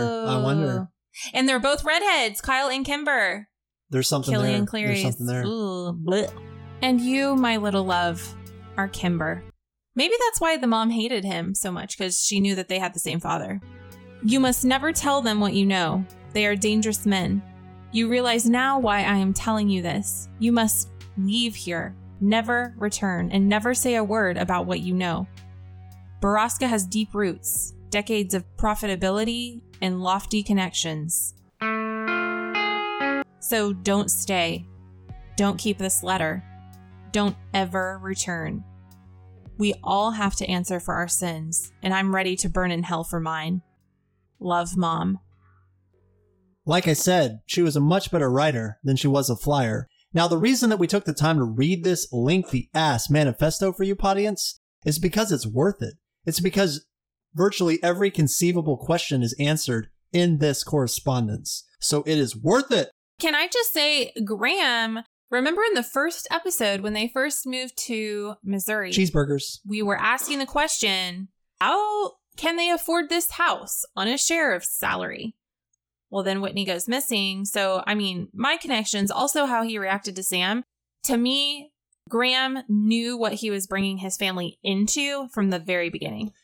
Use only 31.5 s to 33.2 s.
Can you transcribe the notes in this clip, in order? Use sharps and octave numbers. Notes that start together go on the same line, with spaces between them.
A3
F4
G#4
C#4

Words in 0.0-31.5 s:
I oh. wonder. And they're both redheads, Kyle and Kimber. There's something Killian there. Cleary's. There's something there. Ooh, bleh. And you, my little love, are Kimber. Maybe that's why the mom hated him so much, because she knew that they had the same father. You must never tell them what you know. They are dangerous men. You realize now why I am telling you this. You must leave here, never return, and never say a word about what you know. Borrasca has deep roots, decades of profitability, and lofty connections.